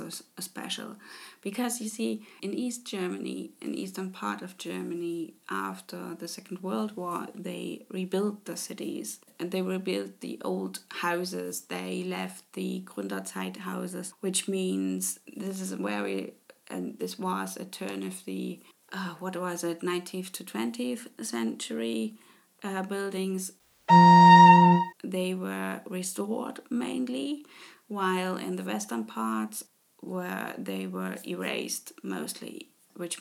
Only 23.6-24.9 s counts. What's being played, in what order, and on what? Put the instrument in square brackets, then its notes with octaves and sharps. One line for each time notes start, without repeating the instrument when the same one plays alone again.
[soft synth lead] F3 [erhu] A#5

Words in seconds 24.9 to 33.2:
They were restored mainly, while in the western parts, where they were erased mostly, which